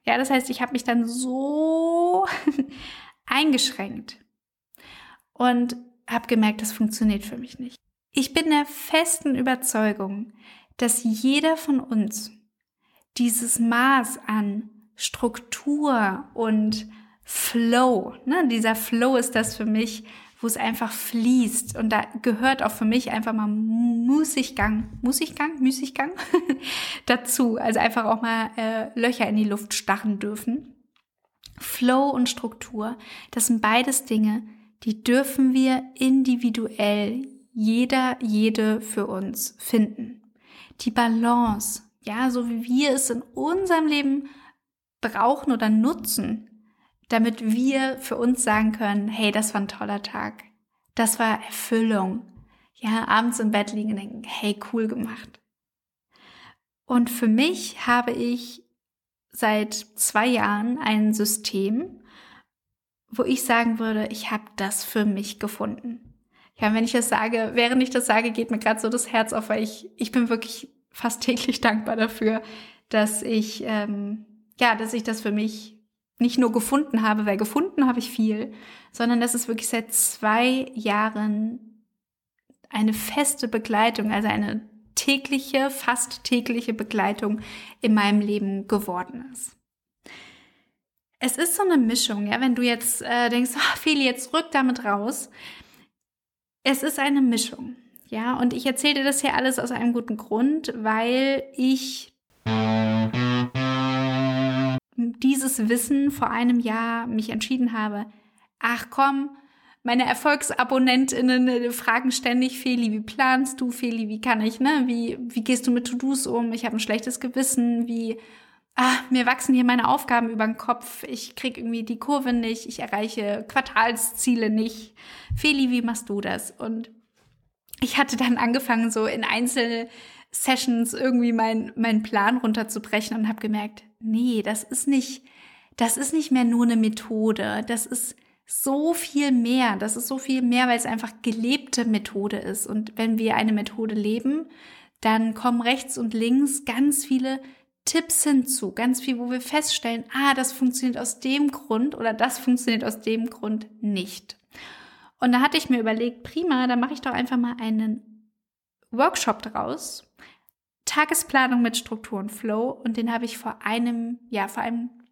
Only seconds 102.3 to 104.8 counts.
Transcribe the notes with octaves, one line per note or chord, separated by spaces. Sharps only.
A2
B2
C3